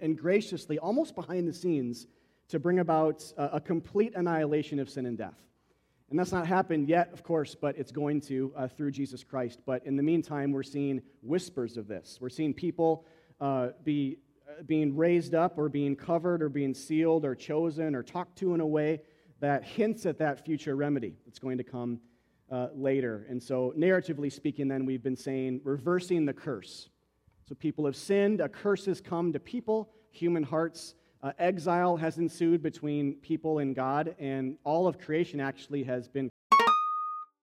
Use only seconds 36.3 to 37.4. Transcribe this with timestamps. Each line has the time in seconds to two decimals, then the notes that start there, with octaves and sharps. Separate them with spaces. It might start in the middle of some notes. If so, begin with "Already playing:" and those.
36.52 C#6
36.59 A#4
36.67 D#6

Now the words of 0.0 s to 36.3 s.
and, graciously, almost behind the scenes, to bring about a, complete annihilation of sin and death. And that's not happened yet, of course, but it's going to uh, through Jesus Christ. But in the meantime, we're seeing whispers of this. We're seeing people uh, be, uh, being raised up or being covered or being sealed or chosen or talked to in a way that hints at that future remedy that's going to come uh, later. And so, narratively speaking, then, we've been saying reversing the curse. So, people have sinned, a curse has come to people, human hearts. Uh, exile has ensued between people and God, and all of creation actually has been